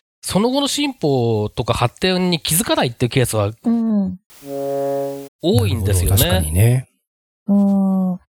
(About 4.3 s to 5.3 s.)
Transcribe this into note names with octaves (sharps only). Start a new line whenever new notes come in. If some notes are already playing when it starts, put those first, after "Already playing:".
C#3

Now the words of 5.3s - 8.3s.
多いんですよね。確かにね。うん。